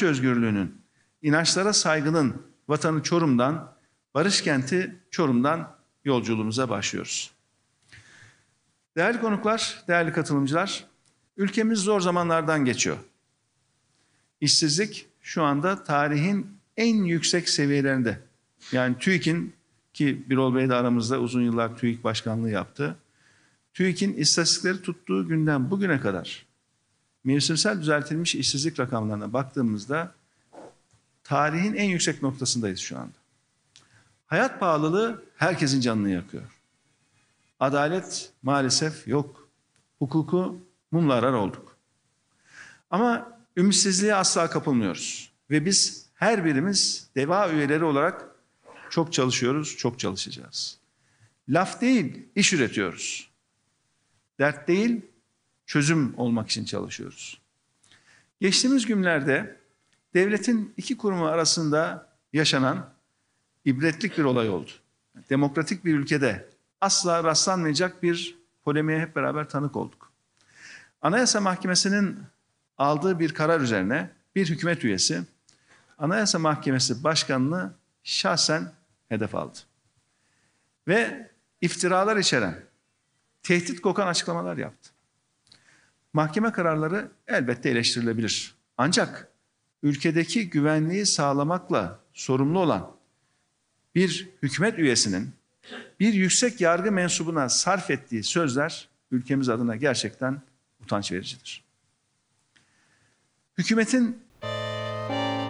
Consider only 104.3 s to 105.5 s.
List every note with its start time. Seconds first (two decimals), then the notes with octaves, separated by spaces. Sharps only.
104.43 A2 C5 D5 D#5
105.09 C#4 G4 D5 A#5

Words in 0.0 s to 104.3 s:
özgürlüğünün, inançlara saygının vatanı Çorum'dan, barış kenti Çorum'dan yolculuğumuza başlıyoruz. Değerli konuklar, değerli katılımcılar, ülkemiz zor zamanlardan geçiyor. İşsizlik şu anda tarihin en yüksek seviyelerinde. Yani TÜİK'in ki Birol Bey de aramızda uzun yıllar TÜİK başkanlığı yaptı. TÜİK'in istatistikleri tuttuğu günden bugüne kadar mevsimsel düzeltilmiş işsizlik rakamlarına baktığımızda tarihin en yüksek noktasındayız şu anda. Hayat pahalılığı herkesin canını yakıyor. Adalet maalesef yok. Hukuku mumla arar olduk. Ama ümitsizliğe asla kapılmıyoruz. Ve biz her birimiz deva üyeleri olarak çok çalışıyoruz, çok çalışacağız. Laf değil, iş üretiyoruz. Dert değil, çözüm olmak için çalışıyoruz. Geçtiğimiz günlerde devletin iki kurumu arasında yaşanan ibretlik bir olay oldu. Demokratik bir ülkede asla rastlanmayacak bir polemiğe hep beraber tanık olduk. Anayasa Mahkemesi'nin aldığı bir karar üzerine bir hükümet üyesi Anayasa Mahkemesi Başkanı'nı şahsen hedef aldı. Ve iftiralar içeren, tehdit kokan açıklamalar yaptı. Mahkeme kararları elbette eleştirilebilir. Ancak ülkedeki güvenliği sağlamakla sorumlu olan bir hükümet üyesinin bir yüksek yargı mensubuna sarf ettiği sözler ülkemiz adına gerçekten utanç vericidir. Hükümetin